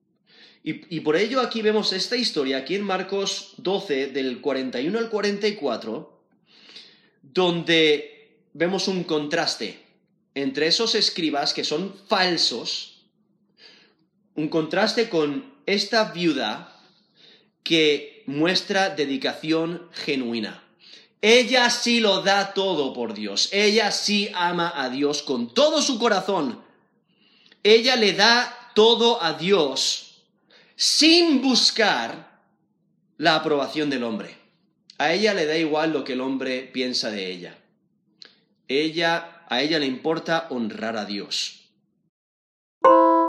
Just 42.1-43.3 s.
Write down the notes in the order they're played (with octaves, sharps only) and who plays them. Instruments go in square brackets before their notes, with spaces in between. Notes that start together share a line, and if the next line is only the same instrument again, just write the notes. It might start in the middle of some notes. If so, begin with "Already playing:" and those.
[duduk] E4 [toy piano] C5 A#5 C6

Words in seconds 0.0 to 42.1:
Y, por ello aquí vemos esta historia, aquí en Marcos 12, del 41 al 44, donde vemos un contraste entre esos escribas que son falsos, un contraste con esta viuda que muestra dedicación genuina. Ella sí lo da todo por Dios. Ella sí ama a Dios con todo su corazón. Ella le da todo a Dios sin buscar la aprobación del hombre. A ella le da igual lo que el hombre piensa de ella. Ella, a ella le importa honrar a Dios